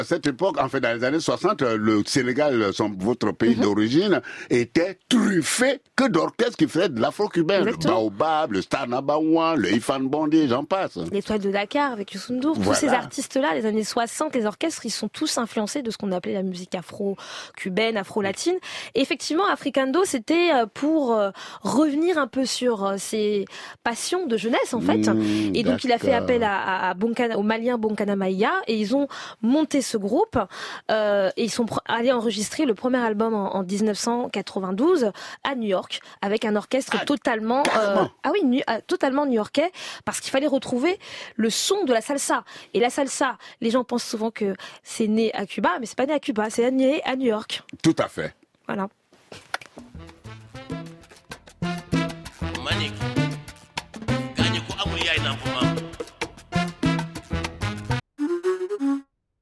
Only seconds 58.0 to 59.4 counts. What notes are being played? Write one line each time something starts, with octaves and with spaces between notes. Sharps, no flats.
D4
F4
F#4
F#4
G#4
C#4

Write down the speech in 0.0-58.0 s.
cette époque, en fait, dans les années 60, le Sénégal, son, votre pays Mhm. d'origine, était truffé que d'orchestres qui faisaient l'afro-cubain. Le. Baobab, le Star Nabawan, le Ifan Bondé, j'en passe. L'étoile de Dakar avec Youssou N'Dour, tous Voilà. ces artistes-là, les années 60, les orchestres, ils sont tous influencés de ce qu'on appelait la musique afro-cubaine, afro-latine. Et effectivement, Africando, c'était euh, pour euh, revenir un peu sur euh, ses passions de jeunesse, en fait. Mmh, et donc, il a fait appel à, à, Bonkana- au Malien Bonkana et ils ont monté ce groupe euh, et ils sont allés enregistrer le premier album en, en 1992 à New York avec un orchestre orchestre Ah, totalement, carrément. ah oui, nu- ah, totalement new-yorkais, parce qu'il fallait retrouver le son de la salsa. Et la salsa, les gens pensent souvent que c'est né à Cuba, mais c'est pas né à Cuba, c'est né à New York. Tout à fait. Voilà.